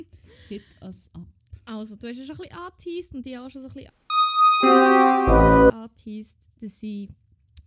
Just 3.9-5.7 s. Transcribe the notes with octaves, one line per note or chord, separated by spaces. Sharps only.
D#6
C4 F#4 G4
A1 B4 D#5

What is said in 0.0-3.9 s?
Hit us up. Also, du hast ja schon ein bisschen angeteased und ich auch schon so ein bisschen